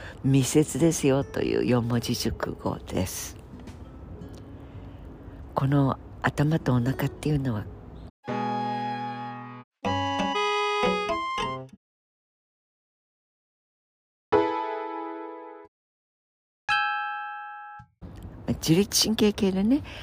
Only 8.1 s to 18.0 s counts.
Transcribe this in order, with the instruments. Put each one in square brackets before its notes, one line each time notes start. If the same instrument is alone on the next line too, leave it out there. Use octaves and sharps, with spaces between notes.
[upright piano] B2 G#3 [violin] G#5
[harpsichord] G2 [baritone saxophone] C#4 [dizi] B5
[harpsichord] G3 D4
[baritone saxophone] G#4
[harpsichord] F#3 B3
[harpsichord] E4 [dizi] C6
[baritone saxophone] C3 [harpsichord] G#4 A4 A#5
[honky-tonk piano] E4 G#4 A4 B4
[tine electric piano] G#5 E6 G6